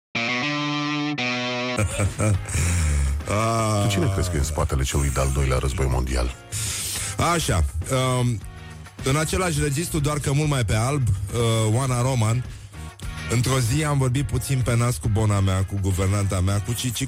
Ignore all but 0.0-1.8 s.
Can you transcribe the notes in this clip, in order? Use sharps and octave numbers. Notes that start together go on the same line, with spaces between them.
A#2
B2
D3
B2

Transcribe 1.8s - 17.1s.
Tu cine crezi că e în spatele celui de-al doilea război mondial? Așa. Um, în același registru, doar că mult mai pe alb, uh, Oana Roman, Într-o zi am vorbit puțin pe nas cu bona mea, cu guvernanta mea, cu Cici,